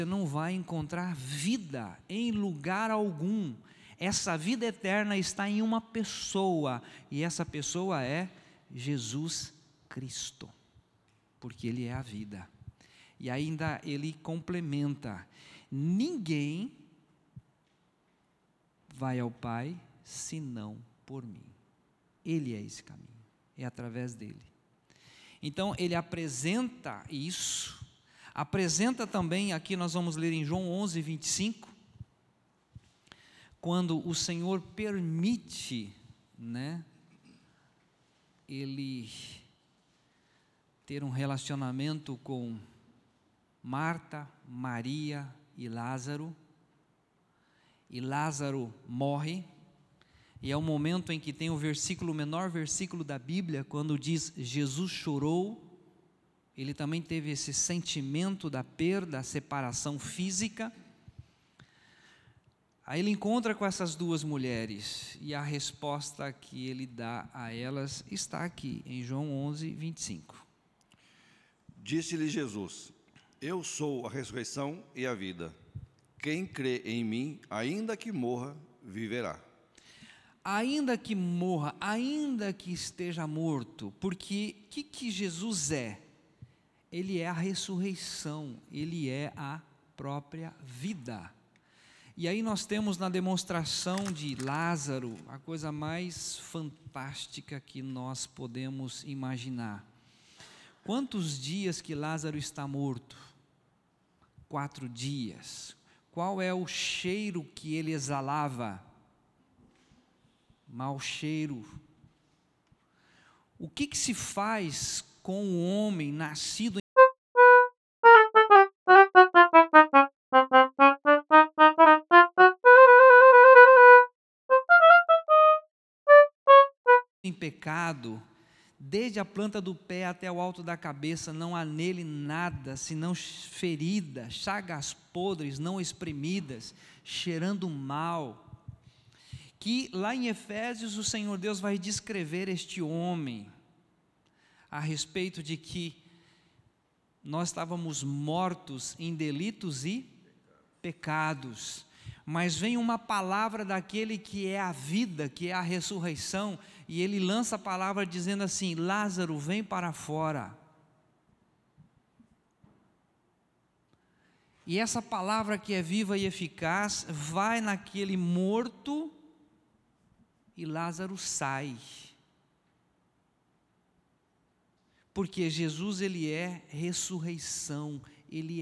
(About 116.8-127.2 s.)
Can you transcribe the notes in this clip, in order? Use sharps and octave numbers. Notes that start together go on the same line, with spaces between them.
C5
B4
A#4
A4
A4
G#4
G4
F#4
G4
F#4
F4
E4
D#4
C#4
C4
C4
C#4
D4
D#4
D#4
E4
D#4
F4
F#4
B4
C5
B4
C5
B4
C5
B4
C5
B4
C5
B4
C5
F5
E5
F5
E5
D#5
D5
C#5
B4